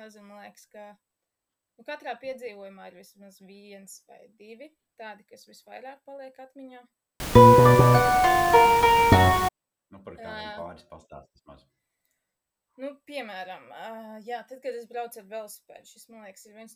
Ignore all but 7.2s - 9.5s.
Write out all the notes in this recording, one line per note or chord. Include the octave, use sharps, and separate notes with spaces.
A#2 B4
B2
D5
B2
F#5
F4
A#4
A#4
F#2 F#4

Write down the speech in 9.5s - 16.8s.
Nu, par kādiem pāris pastāstīs maz. Nu, piemēram, uh, jā, tad, kad es braucu ar velosipēdu, šis, man liekas, ir viens